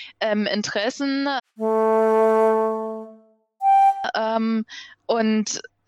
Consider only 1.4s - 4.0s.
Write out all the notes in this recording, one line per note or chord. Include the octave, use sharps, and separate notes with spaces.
A3
G5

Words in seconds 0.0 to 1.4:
ähm, Interessen.